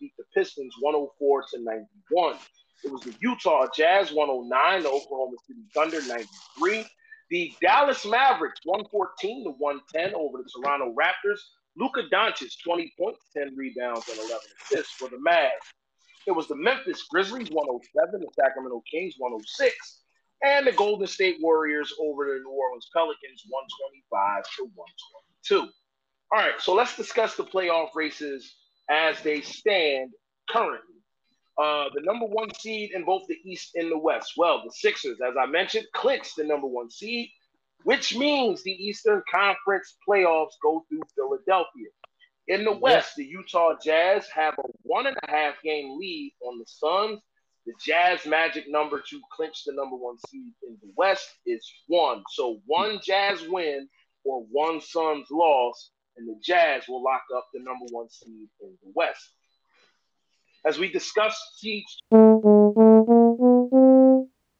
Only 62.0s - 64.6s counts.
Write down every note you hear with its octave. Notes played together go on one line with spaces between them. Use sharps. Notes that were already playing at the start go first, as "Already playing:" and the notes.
A3
G#3
A3
A#3
B3
C4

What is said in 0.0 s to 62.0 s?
beat the Pistons 104 to 91. It was the Utah Jazz 109, the Oklahoma City Thunder 93. The Dallas Mavericks 114 to 110 over the Toronto Raptors. Luka Doncic 20 points, 10 rebounds, and 11 assists for the Mavs. It was the Memphis Grizzlies 107, the Sacramento Kings 106, and the Golden State Warriors over the New Orleans Pelicans 125 to 122. All right, so let's discuss the playoff races as they stand currently. Uh, the number one seed in both the East and the West. Well, the Sixers, as I mentioned, clinched the number one seed, which means the Eastern Conference playoffs go through Philadelphia. In the West, the Utah Jazz have a one and a half game lead on the Suns. The Jazz Magic number to clinch the number one seed in the West is one. So one Jazz win or one Suns loss, and the Jazz will lock up the number one seed in the West as we discuss seeds